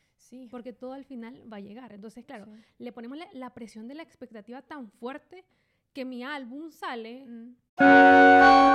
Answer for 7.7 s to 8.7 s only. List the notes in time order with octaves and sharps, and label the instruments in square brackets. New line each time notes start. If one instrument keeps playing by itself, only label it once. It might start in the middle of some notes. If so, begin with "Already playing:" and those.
[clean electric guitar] C#4 [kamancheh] F#4 A#4 [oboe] F#5
[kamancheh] G5 C#6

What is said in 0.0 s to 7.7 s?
Sí. Porque todo al final va a llegar. Entonces, claro, Sí. le ponemos la, la presión de la expectativa tan fuerte que mi álbum sale Mm,